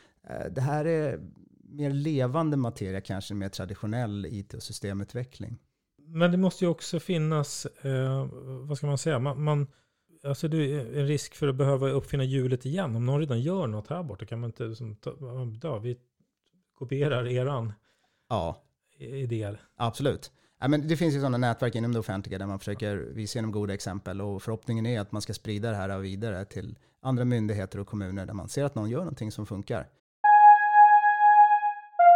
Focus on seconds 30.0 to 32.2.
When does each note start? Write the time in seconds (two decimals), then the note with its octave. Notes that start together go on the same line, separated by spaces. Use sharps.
30.24 G#5
31.99 F5